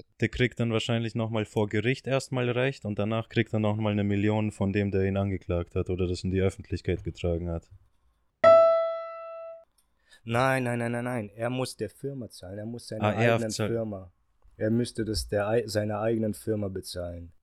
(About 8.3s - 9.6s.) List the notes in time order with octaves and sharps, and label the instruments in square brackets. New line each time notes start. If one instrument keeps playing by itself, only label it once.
[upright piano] E5